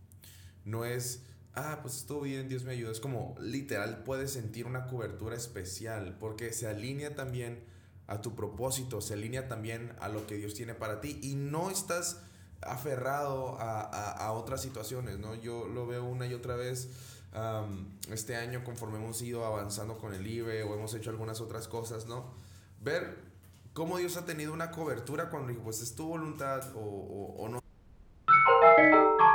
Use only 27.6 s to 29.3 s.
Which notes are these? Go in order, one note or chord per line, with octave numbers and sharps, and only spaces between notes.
E6 F#6 C#7
A#4 C5 G5 A#5 C6
A#4 E5 G#5 E6 C7
D#4 D5 D#5 B6 C#7
G4 A4 G5 A#5 E6
A5 A#5 C#6 D6 G#6